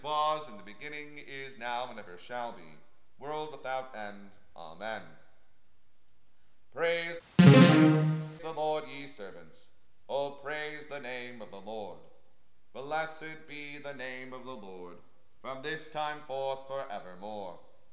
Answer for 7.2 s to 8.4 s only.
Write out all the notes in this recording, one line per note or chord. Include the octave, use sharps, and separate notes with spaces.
F3
C#3
C4
F3
D#3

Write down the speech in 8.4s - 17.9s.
the Lord, ye servants. O praise the name of the Lord. Blessed be the name of the Lord, from this time forth forevermore.